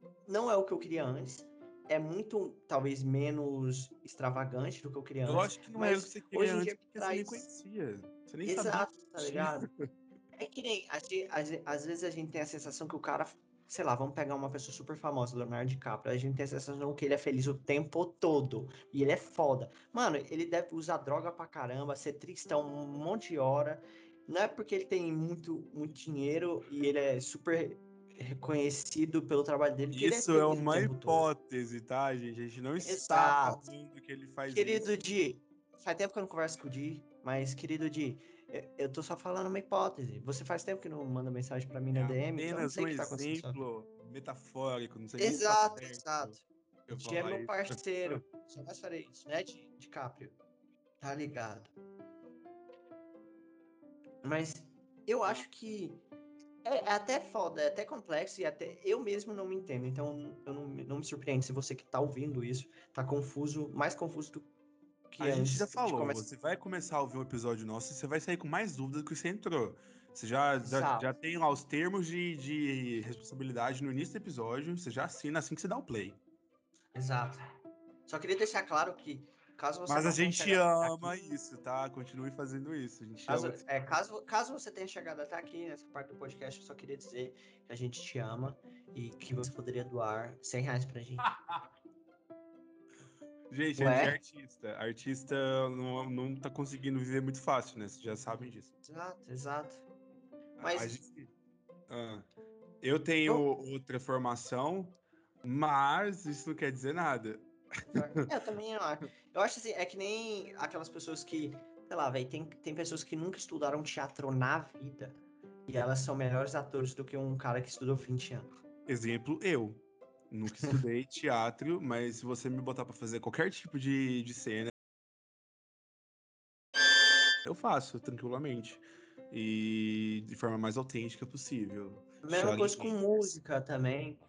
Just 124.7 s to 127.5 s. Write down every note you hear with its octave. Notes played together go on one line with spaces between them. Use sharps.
G6 A6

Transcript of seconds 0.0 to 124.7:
não é o que eu queria antes. É muito, talvez, menos extravagante do que eu queria Eu antes. acho que não Mas é o que você queria hoje em antes, dia porque você nem traz- conhecia. Você nem Exato, sabia. tá ligado? É que nem, às vezes a gente tem a sensação que o cara, sei lá, vamos pegar uma pessoa super famosa, Leonardo DiCaprio, a gente tem a sensação que ele é feliz o tempo todo, e ele é foda. Mano, ele deve usar droga pra caramba, ser tristão um monte de hora, não é porque ele tem muito, muito dinheiro e ele é super reconhecido pelo trabalho dele, que ele Isso é uma tempo todo. hipótese, tá, gente? A gente não está falando que ele faz Querido isso. Di, faz tempo que eu não converso com o Di, mas querido Di, eu, eu tô só falando uma hipótese. Você faz tempo que não manda mensagem pra mim na É DM, então eu não sei um o que tá acontecendo. exemplo metafórico, não sei tá Exato, certo exato. eu Di é meu parceiro. Jamais farei isso, né, Di? DiCaprio? Tá ligado. Mas eu acho que é, é até foda, é até complexo e até eu mesmo não me entendo. Então eu não, me- não me surpreende se você que tá ouvindo isso tá confuso, mais confuso do que A antes gente já falou, começar. você vai começar a ouvir um episódio nosso e você vai sair com mais dúvidas do que você entrou. Você já, já, já tem lá os termos de, de responsabilidade no início do episódio, você já assina assim que você dá o play. Exato. Só queria deixar claro que caso você Mas a gente chegado ama isso, tá? Continue fazendo isso. A gente Caso, ama. é, caso, caso você tenha chegado até aqui nessa parte do podcast, eu só queria dizer que a gente te ama e que você poderia doar 100 reais pra gente. Gente, Ué? a gente é artista. Artista não, não tá conseguindo viver muito fácil, né? Vocês já sabem disso. exato, exato. A Mas- gente- Ah, eu tenho outra formação, mas isso não quer dizer nada. É, eu também acho. Eu acho assim, é que nem aquelas pessoas que, sei lá, velho, tem, tem pessoas que nunca estudaram teatro na vida e elas são melhores atores do que um cara que estudou 20 anos. Exemplo, eu. Nunca estudei teatro, mas se você me botar pra fazer qualquer tipo de, de cena,